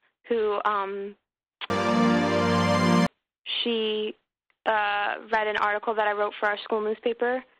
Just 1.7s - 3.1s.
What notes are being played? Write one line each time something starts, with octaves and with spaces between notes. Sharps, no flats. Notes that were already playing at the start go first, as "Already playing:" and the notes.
Already playing: G2 F3 A#3 D5
C6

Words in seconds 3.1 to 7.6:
she uh, read an article that I wrote for our school newspaper,